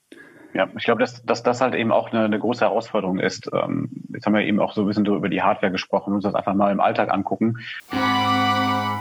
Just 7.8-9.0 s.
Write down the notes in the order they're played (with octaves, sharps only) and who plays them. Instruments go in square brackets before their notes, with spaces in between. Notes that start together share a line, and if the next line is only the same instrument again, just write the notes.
[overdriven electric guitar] G#2 [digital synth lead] C4 [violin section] F#5 B5 [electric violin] D6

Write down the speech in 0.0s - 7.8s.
Ja, ich glaube, dass, dass das halt eben auch eine, eine große Herausforderung ist. Ähm, jetzt haben wir eben auch so ein bisschen über die Hardware gesprochen, wir uns das einfach mal im Alltag angucken.